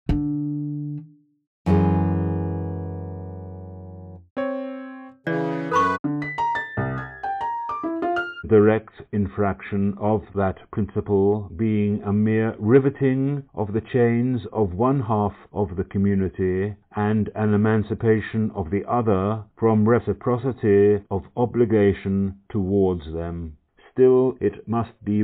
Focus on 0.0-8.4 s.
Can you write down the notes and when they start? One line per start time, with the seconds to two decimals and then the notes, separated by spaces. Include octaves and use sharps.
0.09 D3
1.66 F#2 E3 G#3 G#4
4.37 C4 C#5
5.27 C#3 E3 D5
5.71 F#2 A4 B4 B5 C#6
6.04 D3
6.22 B6
6.38 A#5
6.55 A6
6.77 C2
6.98 G#6
7.23 G5
7.41 A#5
7.69 D6
7.83 E4
8.02 F4
8.16 F6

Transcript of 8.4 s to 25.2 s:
direct infraction of that principle, being a mere riveting of the chains of one half of the community and an emancipation of the other from reciprocity of obligation towards them. Still, it must be